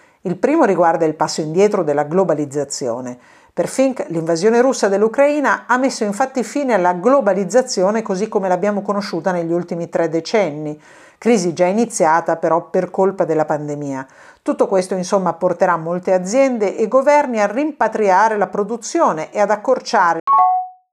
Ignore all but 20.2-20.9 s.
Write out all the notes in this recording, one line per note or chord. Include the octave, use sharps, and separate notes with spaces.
C#6
A5
F#5